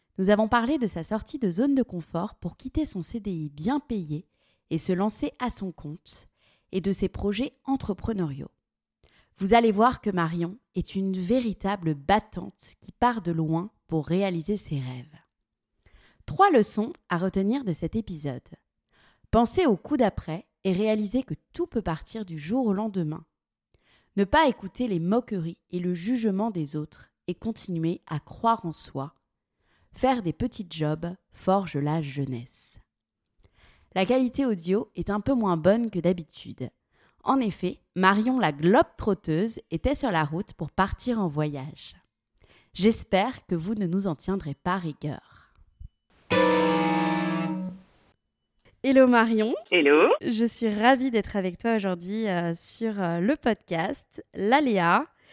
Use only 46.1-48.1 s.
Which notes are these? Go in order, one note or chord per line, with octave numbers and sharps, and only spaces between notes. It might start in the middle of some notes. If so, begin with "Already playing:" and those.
E3 F#3 D#4 B4 D5